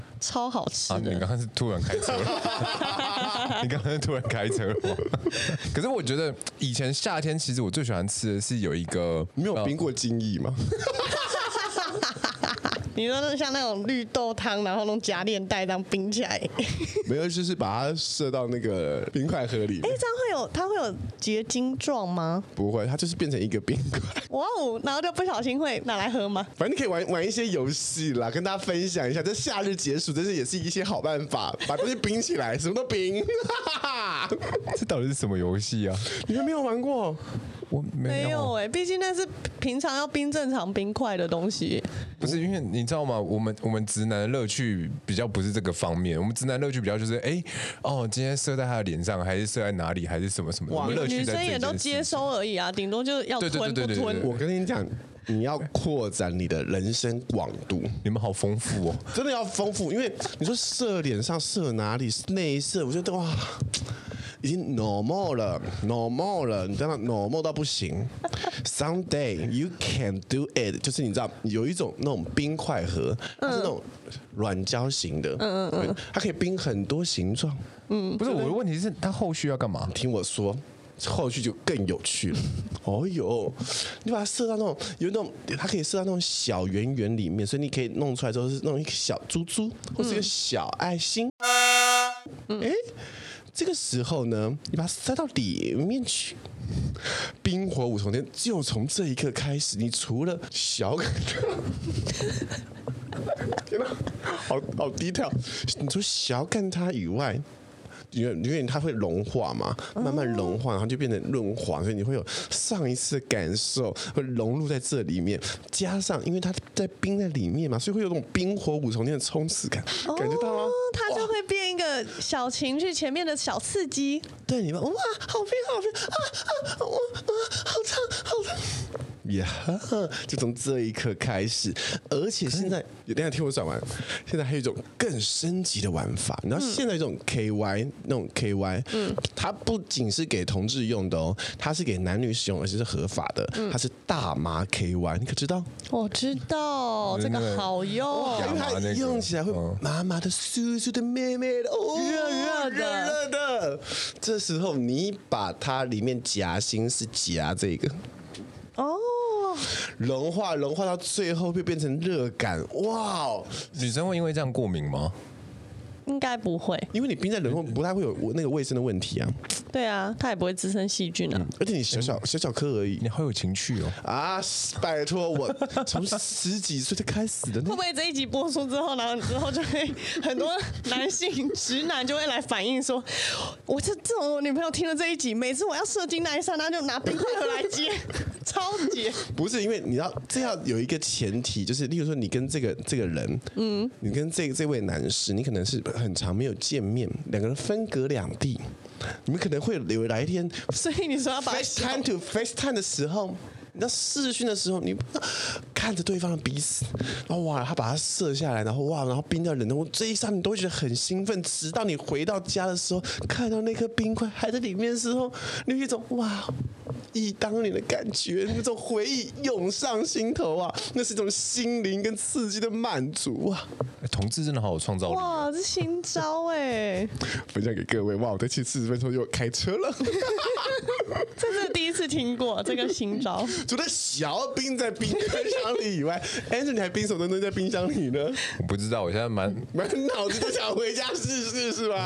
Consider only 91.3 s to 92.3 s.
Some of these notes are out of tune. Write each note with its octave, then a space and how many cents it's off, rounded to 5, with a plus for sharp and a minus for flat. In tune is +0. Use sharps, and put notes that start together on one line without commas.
B3 +0 F#5 -35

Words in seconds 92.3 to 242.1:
哎、嗯欸，这个时候呢，你把它塞到里面去，冰火五重天就从这一刻开始。你除了小，天哪，好好低调。你除了小看他以外。因为因为它会融化嘛，慢慢融化，然后就变成润滑，所以你会有上一次的感受会融入在这里面。加上因为它在冰在里面嘛，所以会有种冰火五重天的冲刺感，感觉到吗？它就会变一个小情绪前面的小刺激。对，你们哇，好冰好冰啊啊，哇啊，好烫好烫。呀，yeah, 就从这一刻开始，而且现在，有等下听我讲完。现在还有一种更升级的玩法，你知道现在这种 KY 那种 KY，嗯，它不仅是给同志用的哦，它是给男女使用，而且是合法的。它是大麻 KY，你可知道？我知道这个好用，因为它用起来会麻麻的、酥酥的、妹妹的、哦，热热的、热热的。这时候你把它里面夹心是夹这个。哦，融化融化到最后会变成热感，哇！女生会因为这样过敏吗？应该不会，因为你冰在冷冻不太会有那个卫生的问题啊。对啊，它也不会滋生细菌啊。而且你小小小小颗而已，你好有情趣哦。啊，拜托我从十几岁就开始的。会不会这一集播出之后，然后之后就会很多男性直男就会来反映说，我这这种我女朋友听了这一集，每次我要射精那一刹那就拿冰块盒来接，超级。不是因为你要这要有一个前提，就是例如说你跟这个这个人，嗯，你跟这这位男士，你可能是。很长没有见面，两个人分隔两地，你们可能会有来一天，所以你说要把 FaceTime to FaceTime 的时候，你在视讯的时候，你看着对方的鼻子，然后哇，他把它射下来，然后哇，然后冰掉冷冻，这一刹你都会觉得很兴奋，直到你回到家的时候，看到那颗冰块还在里面的时候，你有一种哇。忆当年的感觉，那种回忆涌上心头啊，那是一种心灵跟刺激的满足啊！同志真的好有创造力，哇，这新招哎！分享给各位，哇，我在去四十分钟就开车了，这是第一次听过这个新招。除了小冰在冰箱里以外，Andrew 你还冰什么东西在冰箱里呢？我不知道，我现在满满脑子都想回家试试，是吧？